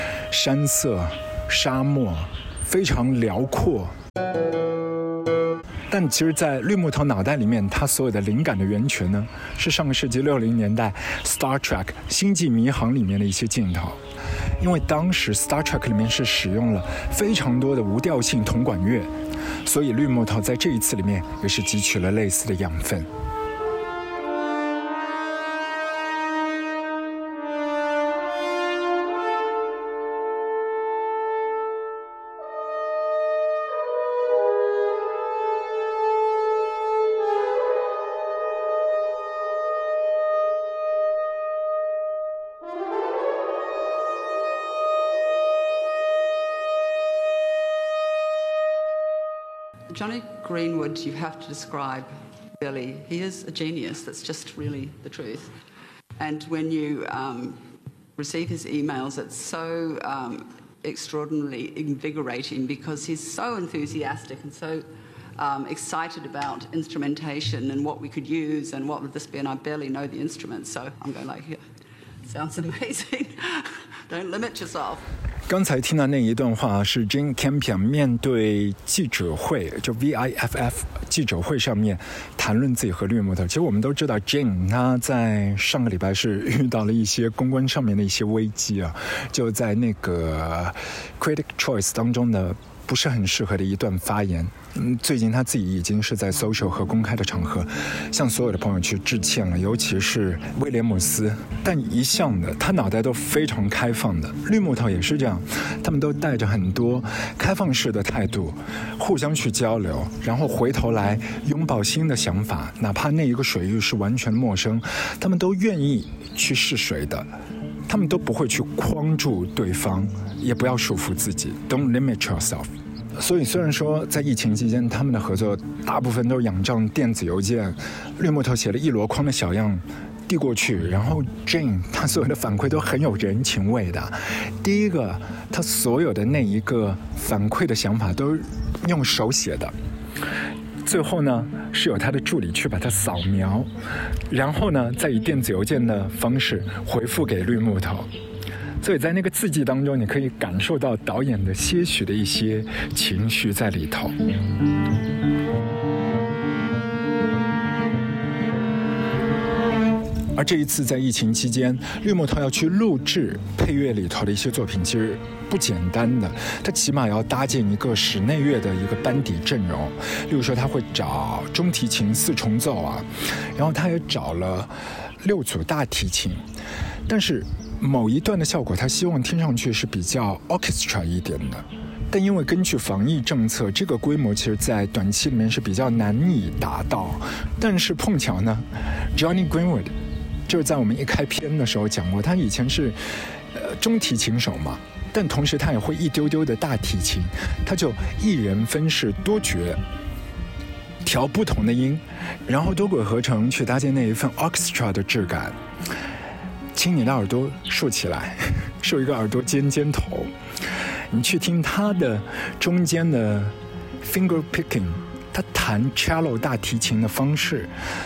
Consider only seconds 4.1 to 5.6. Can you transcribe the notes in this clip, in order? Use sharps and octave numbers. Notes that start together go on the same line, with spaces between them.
F#3
E3
E3
E3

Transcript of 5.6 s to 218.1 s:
但其实，在绿木头脑袋里面，他所有的灵感的源泉呢，是上个世纪六零年代《Star Trek》星际迷航里面的一些镜头。因为当时《Star Trek》里面是使用了非常多的无调性铜管乐，所以绿木头在这一次里面也是汲取了类似的养分。Johnny Greenwood, you have to describe Billy. He is a genius. That's just really the truth. And when you um, receive his emails, it's so um, extraordinarily invigorating because he's so enthusiastic and so um, excited about instrumentation and what we could use and what would this be. And I barely know the instruments, so I'm going like, yeah, sounds amazing. Don't limit yourself. 刚才听到那一段话是 Jane Campion 面对记者会，就 VIFF 记者会上面谈论自己和绿木头。其实我们都知道，Jane 她在上个礼拜是遇到了一些公关上面的一些危机啊，就在那个 Critic Choice 当中的。不是很适合的一段发言。嗯，最近他自己已经是在 social 和公开的场合，向所有的朋友去致歉了，尤其是威廉姆斯。但一向的，他脑袋都非常开放的。绿木头也是这样，他们都带着很多开放式的态度，互相去交流，然后回头来拥抱新的想法，哪怕那一个水域是完全陌生，他们都愿意去试水的。他们都不会去框住对方，也不要束缚自己。Don't limit yourself。所以，虽然说在疫情期间，他们的合作大部分都仰仗电子邮件，绿木头写了一箩筐的小样 递过去，然后 Jane 他所有的反馈都很有人情味的。第一个，他所有的那一个反馈的想法都用手写的。最后呢，是由他的助理去把它扫描，然后呢，再以电子邮件的方式回复给绿木头。所以在那个字迹当中，你可以感受到导演的些许的一些情绪在里头。而这一次在疫情期间，绿木头要去录制配乐里头的一些作品，其实不简单的。他起码要搭建一个室内乐的一个班底阵容，例如说他会找中提琴四重奏啊，然后他也找了六组大提琴。但是 某一段的效果，他希望听上去是比较 orchestra 一点的。但因为根据防疫政策，这个规模其实在短期里面是比较难以达到。但是碰巧呢，Johnny Greenwood。就是在我们一开篇的时候讲过，他以前是呃中提琴手嘛，但同时他也会一丢丢的大提琴，他就一人分饰多角，调不同的音，然后多轨合成去搭建那一份 orchestra 的质感。请你的耳朵竖起来，竖一个耳朵尖尖头，你去听他的中间的 finger picking，他弹 cello 大提琴的方式，